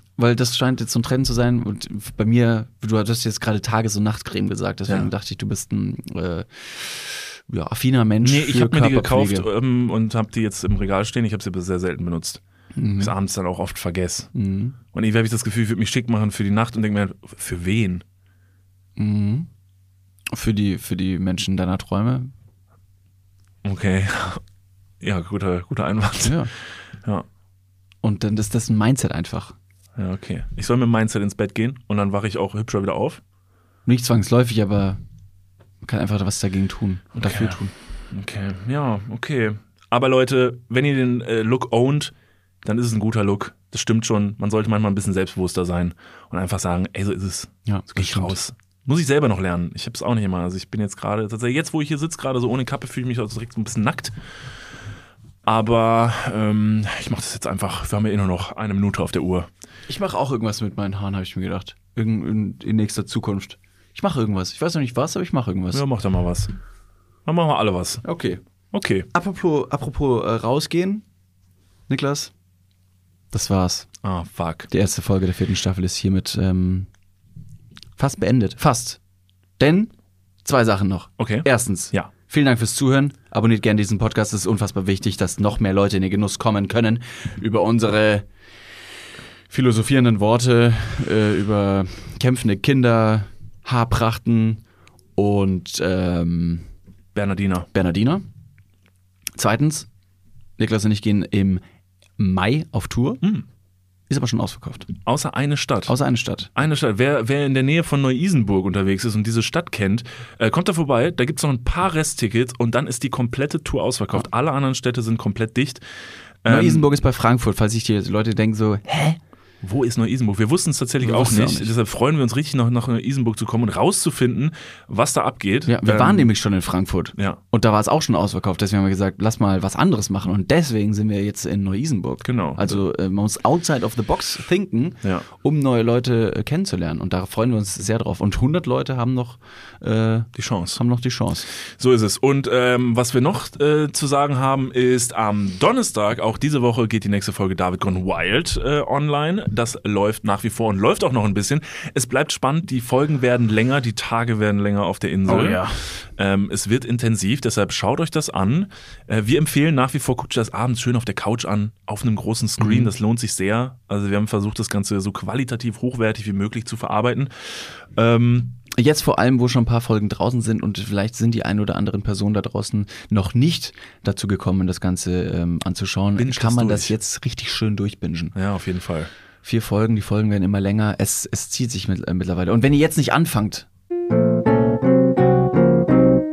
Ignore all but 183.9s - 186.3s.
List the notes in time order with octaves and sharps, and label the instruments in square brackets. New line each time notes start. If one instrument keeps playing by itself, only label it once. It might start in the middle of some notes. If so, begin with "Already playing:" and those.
Already playing: [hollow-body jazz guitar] F4
A#2 F3 A3
C2 A#2 A3 C#4 A4
C3 F#3 C4
C2 C3 F#3 C4 F#4
C#2 C#3 F3 A#3
C2 C3 F#3 A3 C4 D#4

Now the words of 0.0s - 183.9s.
Weil das scheint jetzt so ein Trend zu sein. Und bei mir, du hattest jetzt gerade Tages- und Nachtcreme gesagt, deswegen Ja. dachte ich, du bist ein äh, ja, affiner Mensch. Nee, ich habe mir die gekauft ähm, und habe die jetzt im Regal stehen. Ich habe sie aber sehr selten benutzt. ich es abends dann auch oft vergesse. Mhm. Und irgendwie habe ich das Gefühl, ich würde mich schick machen für die Nacht und denke mir, für wen? Mhm. Für die, für die Menschen deiner Träume. Okay. Ja, guter, guter Einwand. Ja. Ja. Und dann ist das ein Mindset einfach. Ja, okay. Ich soll mit dem Mindset ins Bett gehen und dann wache ich auch hübscher wieder auf. Nicht zwangsläufig, aber man kann einfach was dagegen tun und Okay. dafür tun. Okay, ja, okay. Aber Leute, wenn ihr den äh, Look ownt, dann ist es ein guter Look. Das stimmt schon. Man sollte manchmal ein bisschen selbstbewusster sein und einfach sagen, ey, so ist es. Ja, So geh ich raus. Muss ich selber noch lernen. Ich habe es auch nicht immer. Also ich bin jetzt gerade, tatsächlich jetzt, wo ich hier sitze, gerade so ohne Kappe, fühle ich mich auch direkt so ein bisschen nackt. Aber ähm, ich mache das jetzt einfach. Wir haben ja eh nur noch eine Minute auf der Uhr. Ich mache auch irgendwas mit meinen Haaren, habe ich mir gedacht. Irgend, in, in nächster Zukunft. Ich mache irgendwas. Ich weiß noch nicht was, aber ich mache irgendwas. Ja, mach doch mal was. Dann machen wir alle was. Okay. Okay. Apropos, apropos äh, rausgehen, Niklas, das war's. Ah, fuck. Die erste Folge der vierten Staffel ist hiermit ähm, fast beendet. Fast. Denn zwei Sachen noch. Okay. Erstens, Ja. vielen Dank fürs Zuhören. Abonniert gerne diesen Podcast. Es ist unfassbar wichtig, dass noch mehr Leute in den Genuss kommen können über unsere philosophierenden Worte, äh, über kämpfende Kinder, Haarprachten und ähm, Bernardiner. Bernardiner. Zweitens, Niklas und ich gehen im Mai auf Tour. Hm. Ist aber schon ausverkauft. Außer eine Stadt. Außer eine Stadt. Eine Stadt. Wer, wer in der Nähe von Neu-Isenburg unterwegs ist und diese Stadt kennt, äh, kommt da vorbei. Da gibt's noch ein paar Resttickets und dann ist die komplette Tour ausverkauft. Alle anderen Städte sind komplett dicht. Ähm, Neu-Isenburg ist bei Frankfurt, falls sich die Leute denken so, hä? Wo ist Neu-Isenburg? Wir wussten es tatsächlich auch nicht. auch nicht. Deshalb freuen wir uns richtig, noch nach Neu-Isenburg zu kommen und rauszufinden, was da abgeht. Ja, wir Ähm, waren nämlich schon in Frankfurt. Ja, Und da war es auch schon ausverkauft. Deswegen haben wir gesagt, lass mal was anderes machen. Und deswegen sind wir jetzt in Neu-Isenburg. Genau. Also äh, man muss outside of the box thinken, Ja. um neue Leute äh, kennenzulernen. Und da freuen wir uns sehr drauf. Und 100 Leute haben noch, äh, die Chance. haben noch die Chance. So ist es. Und ähm, was wir noch äh, zu sagen haben, ist am Donnerstag, auch diese Woche, geht die nächste Folge David Gone Wild äh, online. Das läuft nach wie vor und läuft auch noch ein bisschen. Es bleibt spannend, die Folgen werden länger, die Tage werden länger auf der Insel. Oh ja. ähm, es wird intensiv, deshalb schaut euch das an. Äh, wir empfehlen nach wie vor, guckt euch das abends schön auf der Couch an, auf einem großen Screen. Das lohnt sich sehr. Also wir haben versucht, das Ganze so qualitativ hochwertig wie möglich zu verarbeiten. Ähm, Jetzt vor allem, wo schon ein paar Folgen draußen sind und vielleicht sind die ein oder anderen Personen da draußen noch nicht dazu gekommen, das Ganze ähm, anzuschauen, Binge kann man durch. das jetzt richtig schön durchbingen. ja, auf jeden Fall. Vier Folgen, die Folgen werden immer länger. Es, es zieht sich mit, äh, mittlerweile. Und wenn ihr jetzt nicht anfangt,